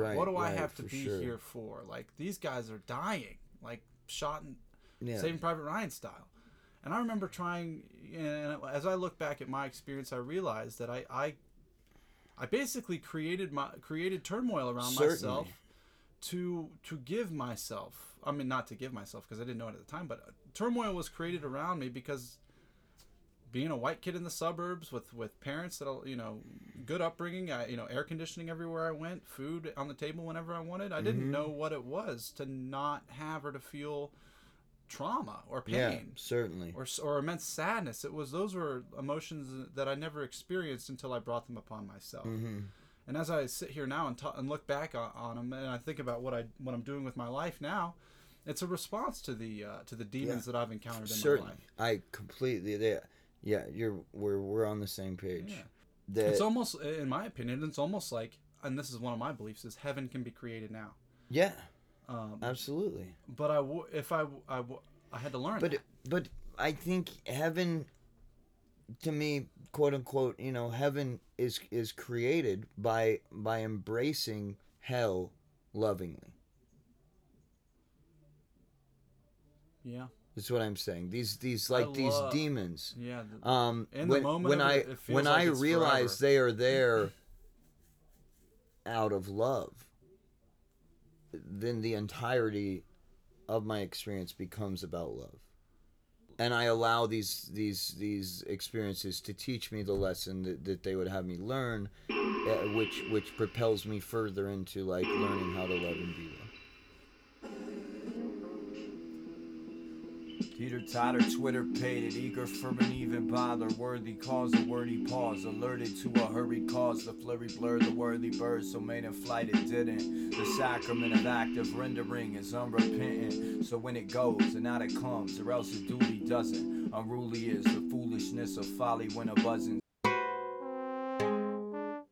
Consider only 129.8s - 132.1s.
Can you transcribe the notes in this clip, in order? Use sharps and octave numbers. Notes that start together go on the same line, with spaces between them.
F#4 B4 C5
C4
G#3
D4